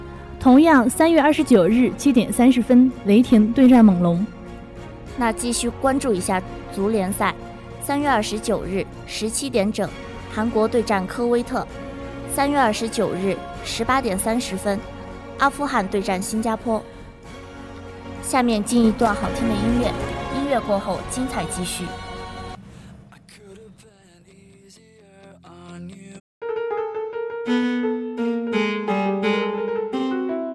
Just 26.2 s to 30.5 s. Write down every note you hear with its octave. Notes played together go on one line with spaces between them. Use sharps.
A#4
A4
A#4
G#4
A4
A4
A#4
A#4
B3 A4
A4
A#3 A#4
A#4
G#3 A4
G3 G#4
G4
G#3 A4
A#4
A4
A4
A#4
A#4
A4
C4 G4
F#4
E4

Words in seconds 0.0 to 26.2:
同样，三月二十九日七点三十分，雷霆对战猛龙。那继续关注一下足联赛，三月二十九日十七点整，韩国对战科威特；三月二十九日十八点三十分，阿富汗对战新加坡。下面进一段好听的音乐，音乐过后精彩继续。